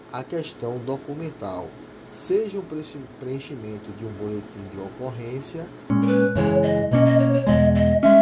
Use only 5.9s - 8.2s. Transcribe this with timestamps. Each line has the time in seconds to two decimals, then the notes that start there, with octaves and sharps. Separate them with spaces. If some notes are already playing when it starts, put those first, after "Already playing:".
Already playing: A#2 G#3 C#4
6.02 A#4
6.07 B4
6.35 F#2 C#3 E3 G#3 C#5
6.63 D#5
6.91 B2 A#3 C#4 D#5
7.05 D#5
7.19 C#5
7.33 C#5
7.47 E2 B2 G#3 D#5
7.75 D#5
8.02 G#3 C#4 E5